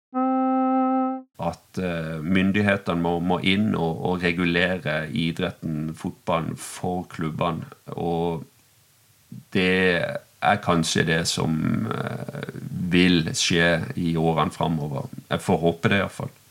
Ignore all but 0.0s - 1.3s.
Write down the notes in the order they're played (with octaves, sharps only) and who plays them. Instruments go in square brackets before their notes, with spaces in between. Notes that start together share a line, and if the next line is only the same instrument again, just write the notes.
[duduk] C4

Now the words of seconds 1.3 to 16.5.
At uh, myndighetene må, må, inn og, og, regulere idretten, fotballen, for klubbene. Og det er kanskje det som uh, vil skje i årene framover. Jeg får håpe det, iallfall.